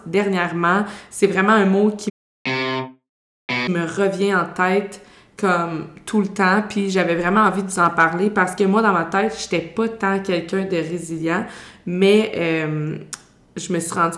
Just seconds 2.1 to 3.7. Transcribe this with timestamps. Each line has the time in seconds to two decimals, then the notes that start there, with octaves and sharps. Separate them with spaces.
2.47 C3
3.50 B2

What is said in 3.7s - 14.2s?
me revient en tête comme tout le temps, puis j'avais vraiment envie de vous en parler parce que moi, dans ma tête, j'étais pas tant quelqu'un de résilient, mais euh, je me suis rendu